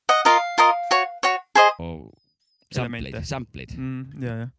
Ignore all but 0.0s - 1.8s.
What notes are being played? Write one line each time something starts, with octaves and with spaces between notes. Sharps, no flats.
D#5 F#5
F4 A#4 D#5 F5
F4 A#4 D#5
F#4 C#5
F#4 C#5
G#4 C5 D#5